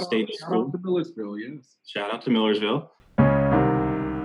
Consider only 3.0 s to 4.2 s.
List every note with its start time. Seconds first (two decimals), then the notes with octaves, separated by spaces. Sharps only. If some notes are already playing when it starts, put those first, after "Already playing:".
3.18 C#2 C#3 C#4
3.51 C2 C3 D#3